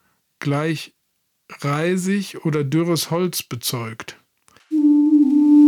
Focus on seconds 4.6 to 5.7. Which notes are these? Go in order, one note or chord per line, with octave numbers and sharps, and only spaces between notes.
D#4
D4
D#4
D4
C4
D4